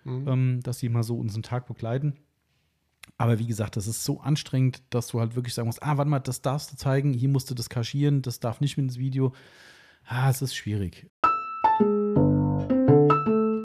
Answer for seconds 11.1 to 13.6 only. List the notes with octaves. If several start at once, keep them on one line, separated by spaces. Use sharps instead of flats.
E6
A5
G#3
G1
C4
D3
E6
A3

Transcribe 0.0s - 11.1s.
ähm, dass sie mal so unseren Tag begleiten. Aber wie gesagt, das ist so anstrengend, dass du halt wirklich sagen musst, ah, warte mal, das darfst du zeigen, hier musst du das kaschieren, das darf nicht mit ins Video. Ah, es ist schwierig.